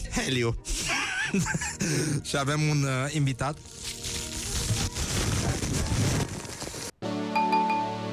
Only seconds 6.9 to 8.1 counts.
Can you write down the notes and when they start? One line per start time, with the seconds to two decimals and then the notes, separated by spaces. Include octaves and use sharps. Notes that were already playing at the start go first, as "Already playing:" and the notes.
7.02 A2 F#3 A3 D4
7.36 A5
7.52 A5
7.70 A5